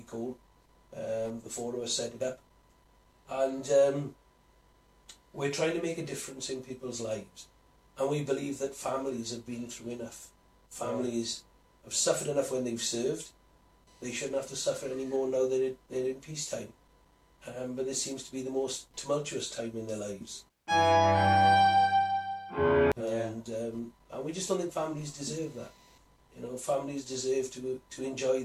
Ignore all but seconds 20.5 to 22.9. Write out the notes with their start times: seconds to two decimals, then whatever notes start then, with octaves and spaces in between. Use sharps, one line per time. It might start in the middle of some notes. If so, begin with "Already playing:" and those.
20.68 G2 E3 G#5
21.14 G5
22.50 E2 C#3 F3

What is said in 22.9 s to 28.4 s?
Yeah. And, um, and we just don't think families deserve that. You know, families deserve to, to enjoy